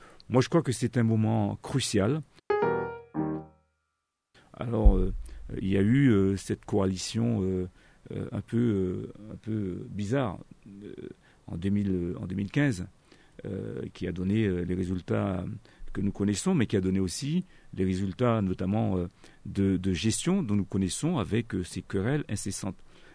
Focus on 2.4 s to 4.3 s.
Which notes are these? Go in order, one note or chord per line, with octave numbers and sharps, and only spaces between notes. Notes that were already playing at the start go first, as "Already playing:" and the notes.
G#4
E2 B2 G3 A#4
D#2 D#3 G3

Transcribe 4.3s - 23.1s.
Alors, euh, il y a eu euh, cette coalition euh, un, peu, un peu bizarre en, 2000, en 2015 qui a donné les résultats que nous connaissons, mais qui a donné aussi les résultats notamment de, de, gestion dont nous connaissons avec ces querelles incessantes